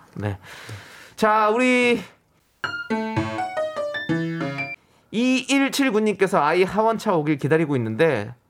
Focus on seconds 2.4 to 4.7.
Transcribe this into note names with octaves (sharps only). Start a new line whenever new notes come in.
F6
A3
A2
F#5
D#5
D5
A6
E3
C#3
D7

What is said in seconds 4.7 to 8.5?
2179님께서 아이 하원차 오길 기다리고 있는데